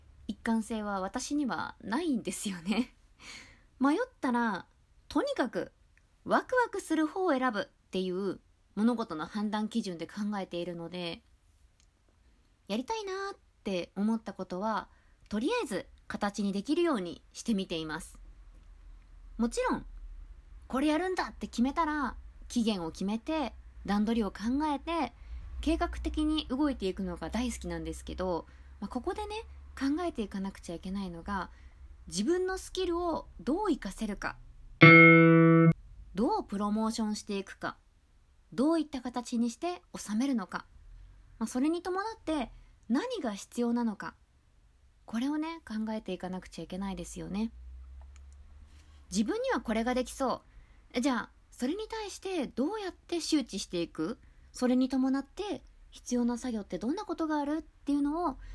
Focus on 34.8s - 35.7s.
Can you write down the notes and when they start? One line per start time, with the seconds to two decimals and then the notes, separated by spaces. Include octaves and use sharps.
34.82 E3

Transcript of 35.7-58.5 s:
どうプロモーションしていくかどういった形にして収めるのか、まあ、それに伴って何が必要なのかこれをね考えていかなくちゃいけないですよね。自分にはこれができそう。じゃあそれに対してどうやって周知していく？それに伴って必要な作業ってどんなことがある？っていうのを